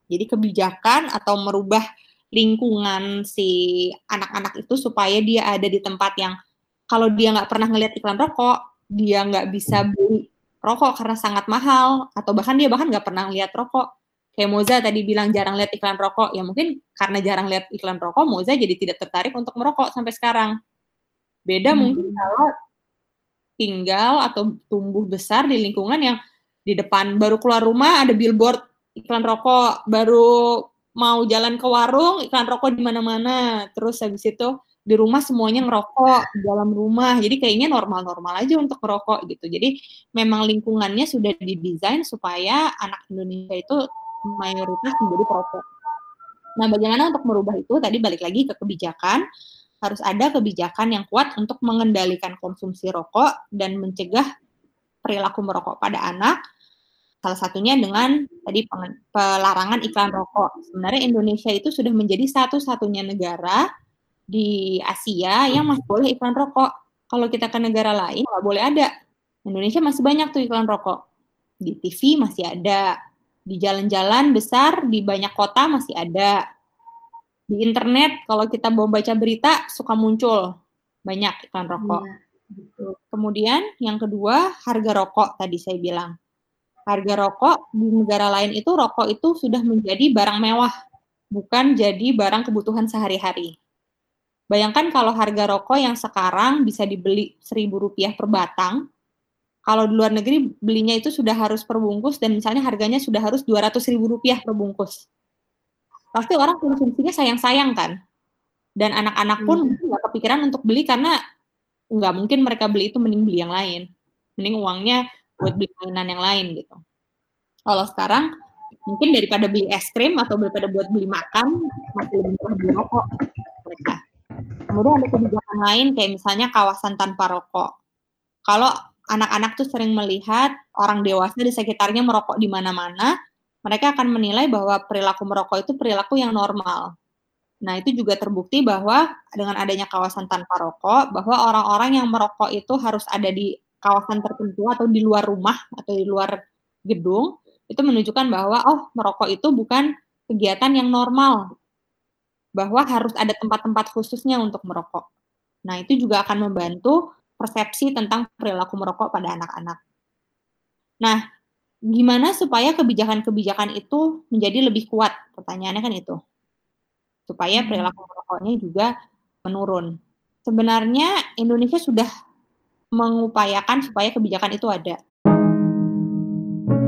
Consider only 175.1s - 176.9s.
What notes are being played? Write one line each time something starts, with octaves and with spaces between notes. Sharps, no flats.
E3 G#3 D#4
B2 A3 C#4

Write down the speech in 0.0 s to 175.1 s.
Jadi kebijakan atau merubah lingkungan si anak-anak itu supaya dia ada di tempat yang kalau dia nggak pernah ngelihat iklan rokok, dia nggak bisa beli rokok karena sangat mahal atau bahkan dia bahkan nggak pernah lihat rokok. Kayak Moza tadi bilang jarang lihat iklan rokok, ya mungkin karena jarang lihat iklan rokok, Moza jadi tidak tertarik untuk merokok sampai sekarang. Beda hmm. mungkin kalau tinggal atau tumbuh besar di lingkungan yang di depan. Baru keluar rumah ada billboard iklan rokok, baru mau jalan ke warung iklan rokok di mana-mana. Terus habis itu di rumah semuanya ngerokok di dalam rumah. Jadi kayaknya normal-normal aja untuk merokok gitu. Jadi memang lingkungannya sudah didesain supaya anak Indonesia itu mayoritas menjadi perokok. Nah bagaimana untuk merubah itu? Tadi balik lagi ke kebijakan. Harus ada kebijakan yang kuat untuk mengendalikan konsumsi rokok dan mencegah perilaku merokok pada anak Salah satunya dengan tadi pelarangan iklan rokok. Sebenarnya Indonesia itu sudah menjadi satu-satunya negara di Asia yang masih boleh iklan rokok. Kalau kita ke negara lain nggak boleh ada. Indonesia masih banyak tuh iklan rokok. Di TV masih ada, di jalan-jalan besar di banyak kota masih ada. Di internet kalau kita mau baca berita suka muncul banyak iklan rokok. Ya, Kemudian yang kedua harga rokok tadi saya bilang harga rokok di negara lain itu rokok itu sudah menjadi barang mewah, bukan jadi barang kebutuhan sehari-hari. Bayangkan kalau harga rokok yang sekarang bisa dibeli Rp1.000 per batang, kalau di luar negeri belinya itu sudah harus per bungkus dan misalnya harganya sudah harus Rp200.000 per bungkus. Pasti orang konsumsinya sayang-sayang kan? Dan anak-anak pun hmm. nggak kepikiran untuk beli karena nggak mungkin mereka beli itu mending beli yang lain. Mending uangnya buat beli mainan yang lain gitu. Kalau sekarang mungkin daripada beli es krim atau daripada buat beli makan masih lebih murah beli rokok mereka. Kemudian ada kebijakan lain kayak misalnya kawasan tanpa rokok. Kalau anak-anak tuh sering melihat orang dewasa di sekitarnya merokok di mana-mana, mereka akan menilai bahwa perilaku merokok itu perilaku yang normal. Nah, itu juga terbukti bahwa dengan adanya kawasan tanpa rokok, bahwa orang-orang yang merokok itu harus ada di kawasan tertentu atau di luar rumah atau di luar gedung itu menunjukkan bahwa oh merokok itu bukan kegiatan yang normal bahwa harus ada tempat-tempat khususnya untuk merokok. Nah, itu juga akan membantu persepsi tentang perilaku merokok pada anak-anak. Nah, gimana supaya kebijakan-kebijakan itu menjadi lebih kuat? Pertanyaannya kan itu. Supaya perilaku merokoknya juga menurun. Sebenarnya Indonesia sudah mengupayakan supaya kebijakan itu ada.